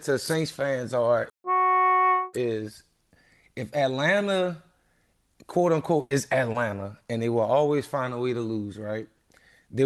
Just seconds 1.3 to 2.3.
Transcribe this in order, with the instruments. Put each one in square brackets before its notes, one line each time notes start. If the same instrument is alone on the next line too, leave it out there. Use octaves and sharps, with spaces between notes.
[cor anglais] F#4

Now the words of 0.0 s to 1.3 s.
to Saints fans are